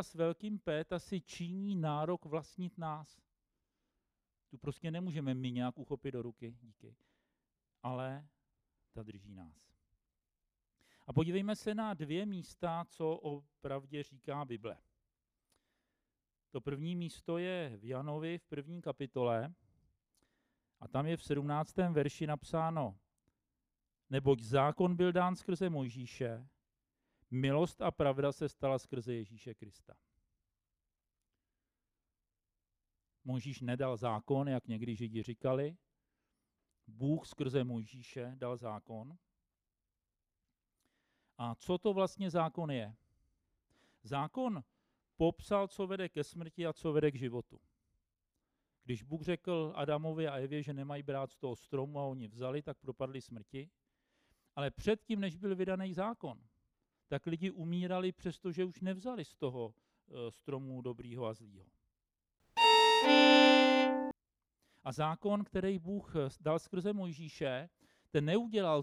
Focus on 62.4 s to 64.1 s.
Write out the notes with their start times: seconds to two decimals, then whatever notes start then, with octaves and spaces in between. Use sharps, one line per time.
62.58 A4 A#5
63.04 C4 D4